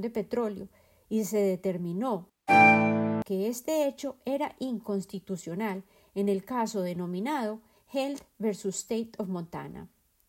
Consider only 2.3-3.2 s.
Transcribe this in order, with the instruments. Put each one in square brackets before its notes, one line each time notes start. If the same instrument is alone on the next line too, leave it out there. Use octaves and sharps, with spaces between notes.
[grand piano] A2 E3 A3 D4 [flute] G5